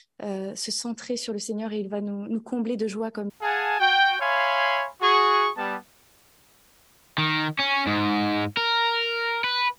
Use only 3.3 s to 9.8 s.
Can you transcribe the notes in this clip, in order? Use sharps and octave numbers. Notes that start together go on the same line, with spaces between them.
G#4 F5 F#5 G#5 A5
F#4 G5
C#5 E5 F5 G#5 B5 C6
F#4 G#4 C#6
G3 B3 A5
D#3
C#4
G#2
A#4
B4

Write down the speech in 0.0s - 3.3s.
euh, se centrer sur le Seigneur et il va nous, nous combler de joie, comme